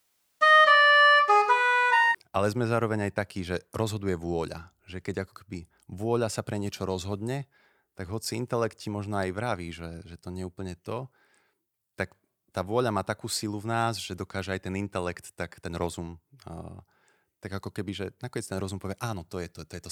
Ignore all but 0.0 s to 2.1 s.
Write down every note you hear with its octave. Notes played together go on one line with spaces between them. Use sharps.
D#5
D5
G#4
B4
A#5